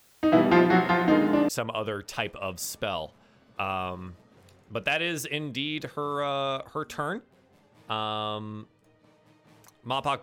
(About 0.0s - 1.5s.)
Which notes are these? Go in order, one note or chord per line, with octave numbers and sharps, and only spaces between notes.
D#4
B2 E3 G3 E4
F3 F4
F#3 F#4
F3 F4
D3 D#3 F3 G#3 D#4
D4